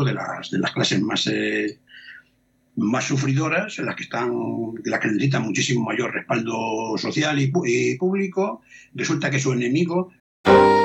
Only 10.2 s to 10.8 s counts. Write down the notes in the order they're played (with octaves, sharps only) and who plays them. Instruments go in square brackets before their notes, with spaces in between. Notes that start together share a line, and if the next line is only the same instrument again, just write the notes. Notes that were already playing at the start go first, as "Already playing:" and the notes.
[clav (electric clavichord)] G2 G3 C4 [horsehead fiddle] A#4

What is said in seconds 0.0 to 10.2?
de las, de las clases más, eh, más sufridoras, las que están, las que necesitan muchísimo mayor respaldo social y, público, resulta que su enemigo